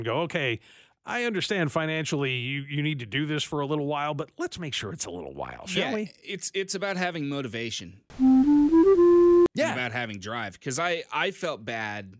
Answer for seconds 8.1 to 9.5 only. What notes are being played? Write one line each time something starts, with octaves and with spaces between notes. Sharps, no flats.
C4
D4
E4
G4
F4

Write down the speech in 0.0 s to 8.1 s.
go, okay, I understand financially you, you need to do this for a little while, but let's make sure it's a little while, shall yeah, we? It's it's about having motivation.